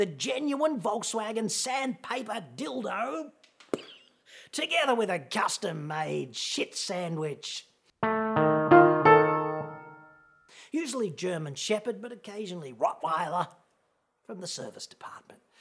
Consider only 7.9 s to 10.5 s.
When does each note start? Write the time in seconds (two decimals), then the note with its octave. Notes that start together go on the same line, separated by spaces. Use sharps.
8.03 A3
8.36 D#3
8.71 D#3 F4
9.05 D#3 A4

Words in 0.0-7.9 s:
the genuine Volkswagen sandpaper dildo together with a custom made shit sandwich.